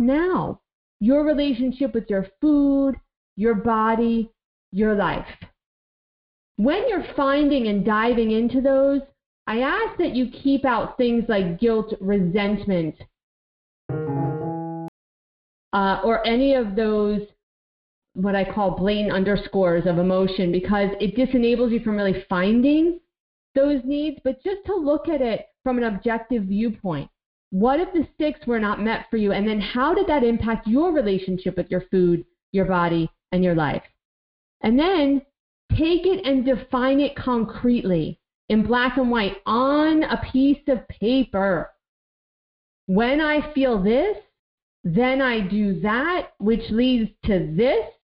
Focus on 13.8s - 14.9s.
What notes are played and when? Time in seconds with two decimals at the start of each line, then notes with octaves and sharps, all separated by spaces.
13.89 D#3
14.07 C#3
14.16 E3
14.24 D#3
14.41 E3